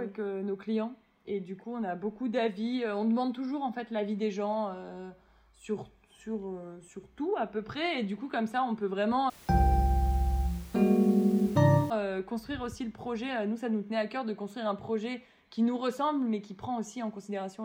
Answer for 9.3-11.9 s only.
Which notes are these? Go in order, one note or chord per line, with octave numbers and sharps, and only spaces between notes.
G1 C2 F3 G5
G3 G#3 A#3 F#4
G#2 C#3 E3 D4 D5 A#5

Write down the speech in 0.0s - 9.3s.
avec euh, nos clients et du coup on a beaucoup d'avis. On demande toujours en fait l'avis des gens euh, sur sur euh, sur tout à peu près et du coup comme ça on peut vraiment